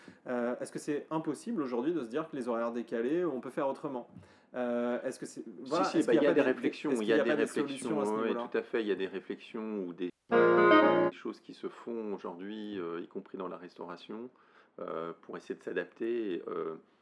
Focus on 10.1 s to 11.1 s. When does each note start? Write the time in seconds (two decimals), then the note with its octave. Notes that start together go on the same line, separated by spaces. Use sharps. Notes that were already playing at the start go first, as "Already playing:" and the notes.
10.30 A#2 F3 G#3 A#3
10.56 G#3
10.71 D#4
10.81 A#2 F3 G#3 C#4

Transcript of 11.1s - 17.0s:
choses qui se font aujourd'hui, y compris dans la restauration, pour essayer de s'adapter. Euh,